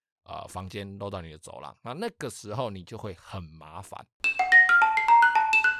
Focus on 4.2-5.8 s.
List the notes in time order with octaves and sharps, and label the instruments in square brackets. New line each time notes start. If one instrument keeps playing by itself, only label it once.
[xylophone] E7
F#5
A#6
F6
A5
C7
A#5
F#6
A5
E7
F#6